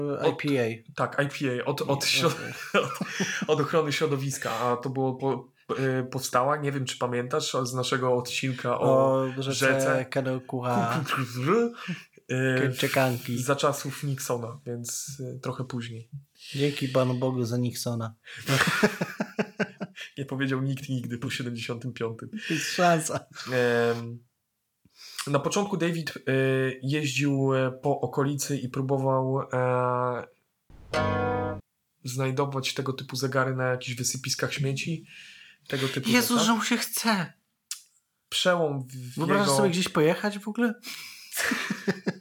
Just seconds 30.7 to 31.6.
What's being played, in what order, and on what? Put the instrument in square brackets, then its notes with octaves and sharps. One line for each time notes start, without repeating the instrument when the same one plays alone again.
[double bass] G1 [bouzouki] D#3 B3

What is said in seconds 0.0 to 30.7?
od- IPA. Tak, IPA, od, od, od, od ochrony środowiska, a to było po, e, powstała, nie wiem czy pamiętasz, z naszego odcinka o, O rzece rzece. Kanełkucha, e, czekanki. za czasów Nixona, więc e, trochę później. Dzięki Panu Bogu za Nixona. Nie powiedział nikt nigdy po 75. Jest szansa. Em, Na początku David e, jeździł e, po okolicy i próbował e,